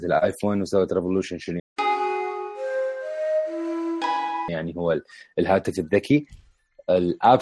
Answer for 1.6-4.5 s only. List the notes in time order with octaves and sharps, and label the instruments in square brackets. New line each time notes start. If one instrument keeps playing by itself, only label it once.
[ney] F#4 [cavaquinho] G#4
[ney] C5
D#5
E4
[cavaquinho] G#5 B5